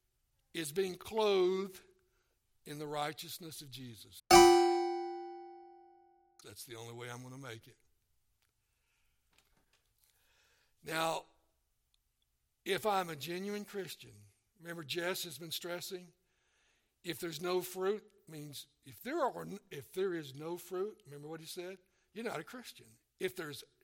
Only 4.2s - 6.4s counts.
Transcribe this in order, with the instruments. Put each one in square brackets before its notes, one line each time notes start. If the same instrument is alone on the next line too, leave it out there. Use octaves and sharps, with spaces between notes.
[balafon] F4 D6 [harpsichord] F#5 G5 B5